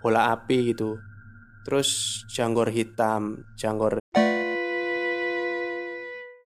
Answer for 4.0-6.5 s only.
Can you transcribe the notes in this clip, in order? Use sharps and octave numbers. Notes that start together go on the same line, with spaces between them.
A3 F4 B4 D5 F#5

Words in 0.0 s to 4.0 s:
bola api gitu. Terus janggor hitam. Janggor